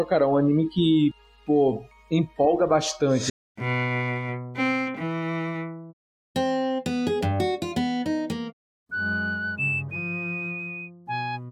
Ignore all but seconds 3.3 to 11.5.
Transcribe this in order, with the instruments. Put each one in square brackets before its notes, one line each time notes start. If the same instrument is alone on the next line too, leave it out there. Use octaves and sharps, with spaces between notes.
[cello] B2
C4
E3
[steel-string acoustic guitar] C4
B3
G#4
G2
F#4
F4
B3
D#4
A#3
[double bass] F#2 G#3 [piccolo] F#6
[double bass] G2 C#3 [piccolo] E7
[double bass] F3 [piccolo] D#7
[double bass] B2 [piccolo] G#5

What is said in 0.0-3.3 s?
com a Carol. Um anime que, pô, empolga bastante,